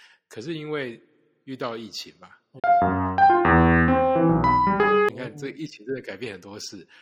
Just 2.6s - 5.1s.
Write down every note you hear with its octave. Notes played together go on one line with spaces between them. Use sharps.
F5
F#2
G5
F4
E2
C4
E3
B1
B5
G3
G#4